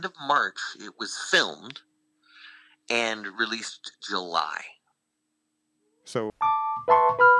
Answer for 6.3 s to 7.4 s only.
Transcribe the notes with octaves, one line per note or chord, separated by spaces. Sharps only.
A5 D6
B4 E5 A5 C6 C#6
B4 B5 F6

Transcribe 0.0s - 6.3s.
of March. It was filmed and released July. So